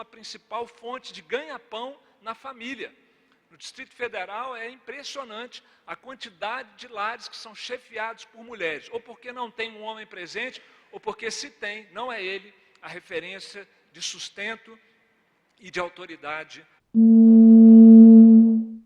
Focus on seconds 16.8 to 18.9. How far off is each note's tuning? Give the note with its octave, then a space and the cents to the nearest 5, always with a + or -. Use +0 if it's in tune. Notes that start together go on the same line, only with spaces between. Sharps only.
A3 +40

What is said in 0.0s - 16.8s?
a principal fonte de ganha-pão na família. No Distrito Federal é impressionante a quantidade de lares que são chefiados por mulheres, ou porque não tem um homem presente, ou porque se tem, não é ele a referência de sustento e de autoridade